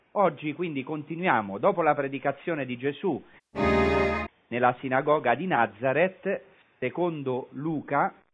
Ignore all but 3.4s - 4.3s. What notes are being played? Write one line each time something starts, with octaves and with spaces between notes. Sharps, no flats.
D#2 C#3 G3 A3 D4 D#4 F4 G#4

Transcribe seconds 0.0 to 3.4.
Oggi quindi continuiamo, dopo la predicazione di Gesù